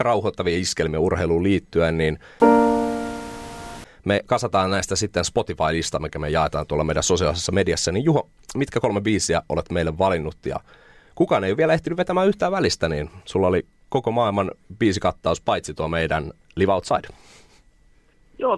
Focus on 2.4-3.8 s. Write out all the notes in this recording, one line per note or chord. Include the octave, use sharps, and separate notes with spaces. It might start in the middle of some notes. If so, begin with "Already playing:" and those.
A#3 D4 A#4